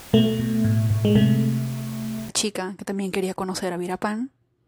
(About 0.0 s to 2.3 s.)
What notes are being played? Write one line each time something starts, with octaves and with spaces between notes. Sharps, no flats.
B2 A3
B2
A2
A2
G#3
C3 A3